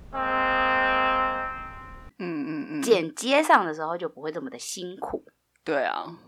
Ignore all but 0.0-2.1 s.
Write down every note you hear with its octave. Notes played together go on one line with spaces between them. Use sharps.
G#3 A#3 C4